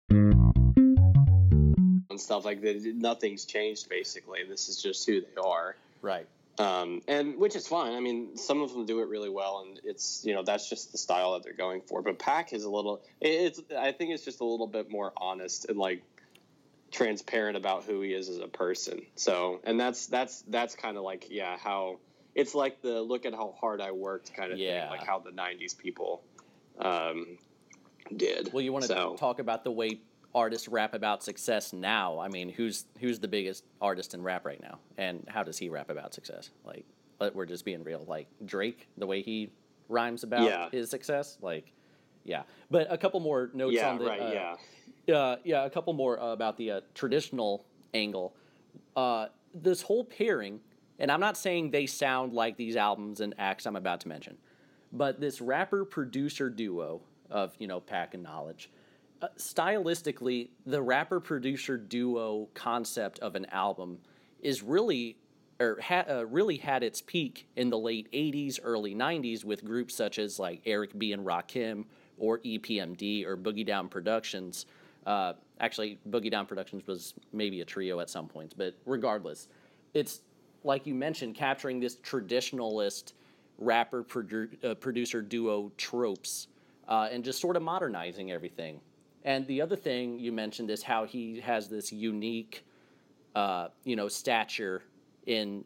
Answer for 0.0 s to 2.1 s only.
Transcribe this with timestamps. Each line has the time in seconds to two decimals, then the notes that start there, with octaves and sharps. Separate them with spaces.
0.11 G#2
0.31 A#1
0.56 B1
0.77 C4
0.97 F#2
1.15 C#3
1.27 F#2
1.51 D2
1.77 F#3